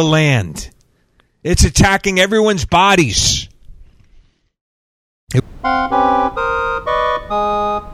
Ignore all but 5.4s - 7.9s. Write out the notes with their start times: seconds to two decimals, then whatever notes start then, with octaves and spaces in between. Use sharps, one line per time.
5.64 C4 F5 F#5 C6
5.91 C4 C#4 G4 B4
6.37 A#4 C5 D#6
6.87 B4 D5 D#5 C#6
7.30 G#3 D#6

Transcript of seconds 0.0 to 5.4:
land, it's attacking everyone's bodies. It